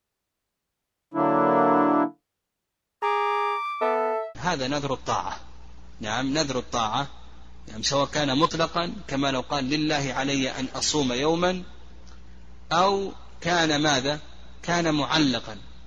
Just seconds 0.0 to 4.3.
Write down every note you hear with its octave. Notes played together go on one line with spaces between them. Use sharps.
D3 F#3 A#3 D4 E4
G#4 A#5 D6
B3 A4 E5